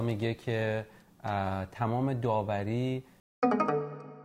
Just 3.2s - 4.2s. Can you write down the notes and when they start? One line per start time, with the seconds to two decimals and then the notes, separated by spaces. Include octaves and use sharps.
3.43 B3
3.52 G#3
3.60 D#4
3.69 D3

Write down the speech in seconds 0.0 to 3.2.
میگه که تمام داوری